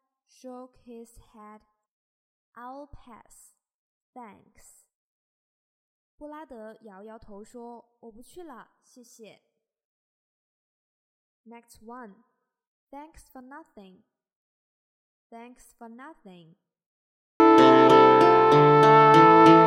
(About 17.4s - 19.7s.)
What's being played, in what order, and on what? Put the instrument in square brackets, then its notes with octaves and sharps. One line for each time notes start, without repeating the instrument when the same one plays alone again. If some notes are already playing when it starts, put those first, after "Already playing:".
Already playing: [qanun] D4 E4 [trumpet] A4
[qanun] C3
[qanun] G3 [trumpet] A4
[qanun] F4
D3
A3
E3
E3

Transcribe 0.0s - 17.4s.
shook his head. I'll pass, thanks. 布拉德摇摇头说：“我不去了，谢谢。” Next one, thanks for nothing. Thanks for nothing.